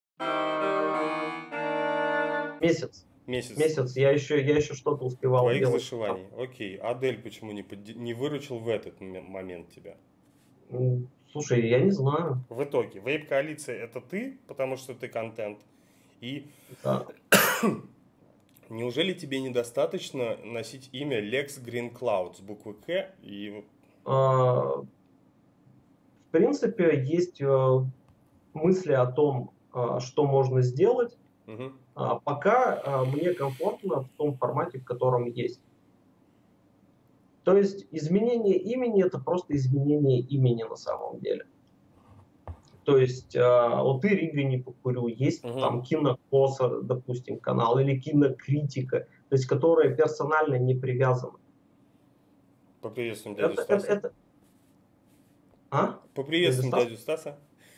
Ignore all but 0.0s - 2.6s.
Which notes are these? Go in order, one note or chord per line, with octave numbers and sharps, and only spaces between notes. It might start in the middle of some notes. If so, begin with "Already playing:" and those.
D#3 G3 C4 E4
G3
E3 B3
D#3 A#3 D4